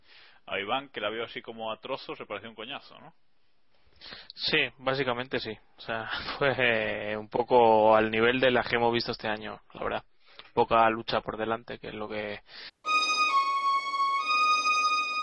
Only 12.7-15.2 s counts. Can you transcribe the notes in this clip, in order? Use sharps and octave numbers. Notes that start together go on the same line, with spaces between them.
D#6
C#6
D#6